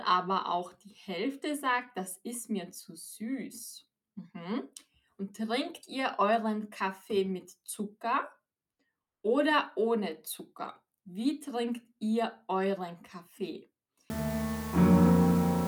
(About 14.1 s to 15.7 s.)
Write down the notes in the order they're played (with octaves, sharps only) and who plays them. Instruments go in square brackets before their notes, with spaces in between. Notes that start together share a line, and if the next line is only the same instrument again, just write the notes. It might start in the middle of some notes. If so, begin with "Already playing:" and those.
Already playing: [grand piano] D#2 [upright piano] A3
[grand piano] F2 D3 F#3 [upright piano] A#3
[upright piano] C4